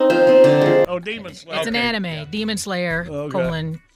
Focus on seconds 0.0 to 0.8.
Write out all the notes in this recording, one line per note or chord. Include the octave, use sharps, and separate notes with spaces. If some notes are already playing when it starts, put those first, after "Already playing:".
Already playing: C4 D#4
F3 C5
C4 D#4
D3 D5
F3 G#3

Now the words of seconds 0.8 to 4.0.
Oh, Demon Slayer. It's an Okay. anime, Demon Slayer, Okay. colon,